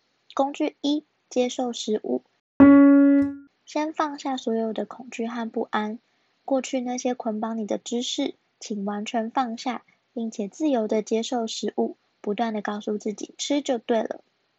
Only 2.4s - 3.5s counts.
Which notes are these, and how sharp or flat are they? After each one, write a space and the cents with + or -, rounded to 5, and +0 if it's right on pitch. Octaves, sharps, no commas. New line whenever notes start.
C#4 +20